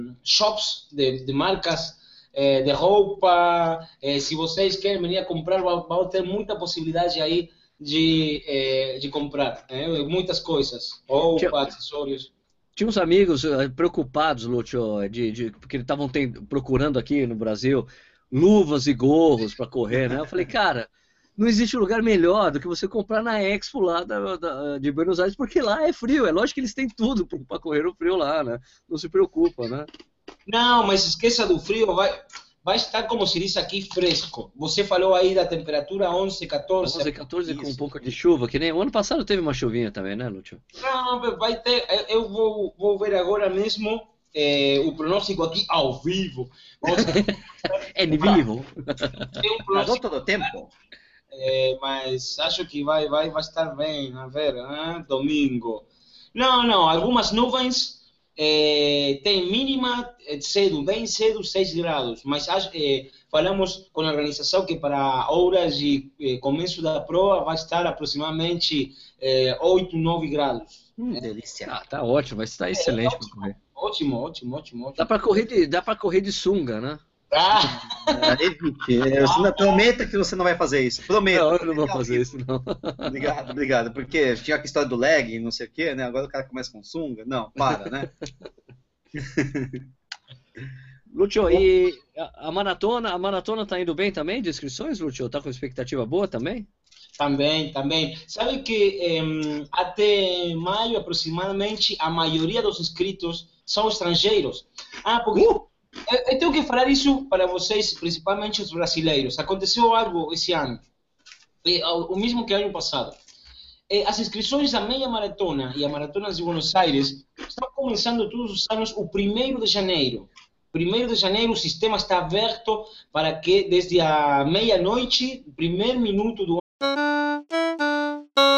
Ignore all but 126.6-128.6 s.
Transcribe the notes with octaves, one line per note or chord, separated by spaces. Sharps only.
C#4
D4
E4
D4
C#4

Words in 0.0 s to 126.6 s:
shops de, de marcas é, de roupa. É, se vocês querem venir a comprar, vão ter muita possibilidade aí de, é, de comprar. Né? Muitas coisas, roupa, tinha, acessórios. Tinha uns amigos eh, preocupados, Lúcio, de, de, porque eles estavam procurando aqui no Brasil luvas e gorros para correr, né? Eu falei, cara, não existe lugar melhor do que você comprar na Expo lá da, da, de Buenos Aires, porque lá é frio. É lógico que eles têm tudo para correr o frio lá, né? Não se preocupa, né? Não, mas esqueça do frio, vai, vai estar, como se diz aqui, fresco. Você falou aí da temperatura 11, 14. 11, 14 com um pouco de chuva, que nem o ano passado teve uma chuvinha também, né, Lúcio? Não, vai ter, eu vou, vou ver agora mesmo é, o pronóstico aqui ao vivo. é vivo. Tem um pronóstico do tempo. É, mas acho que vai, vai, vai estar bem, a ver, hein? domingo. Não, não, algumas nuvens é, tem mínima eh, cedo, bem cedo, 6 graus, mas é, falamos com a organização que para horas de é, começo da prova vai estar aproximadamente é, 8, 9 graus. Hum, delícia. Ah, tá ótimo, vai estar excelente para correr. Ótimo, ótimo, ótimo, ótimo. Dá para correr de, dá para correr de sunga, né? Ah! É, você prometa que você não vai fazer isso. Prometa. Não, eu não vou fazer isso, não. Obrigado, obrigado. Porque tinha a história do leg e não sei o quê, né? Agora o cara começa com sunga. Não, para, né? Lúcio, e a, a, maratona, a maratona tá indo bem também de inscrições, Lúcio? Tá com expectativa boa também? Também, também. Sabe que um, até maio aproximadamente a maioria dos inscritos são estrangeiros. Ah, porque uh! Eu tenho que falar isso para vocês, principalmente os brasileiros. Aconteceu algo esse ano, o mesmo que ano passado. As inscrições da meia maratona e a maratona de Buenos Aires estão começando todos os anos o 1 de janeiro. 1 de janeiro o sistema está aberto para que desde a meia-noite, primeiro minuto do